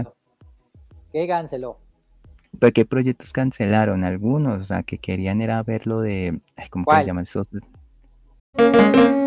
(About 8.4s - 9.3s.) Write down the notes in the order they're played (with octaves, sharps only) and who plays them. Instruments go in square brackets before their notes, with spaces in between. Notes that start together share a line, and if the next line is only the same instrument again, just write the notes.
[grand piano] A#3 [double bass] C#4
[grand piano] A#3
G#3
C4
A#3